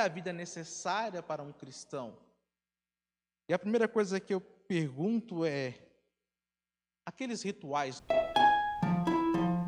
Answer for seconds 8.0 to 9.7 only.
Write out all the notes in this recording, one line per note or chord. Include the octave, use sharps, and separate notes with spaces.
E5
G#5
F3
E4
F3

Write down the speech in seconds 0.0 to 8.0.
a vida necessária para um cristão. E a primeira coisa que eu pergunto é: aqueles rituais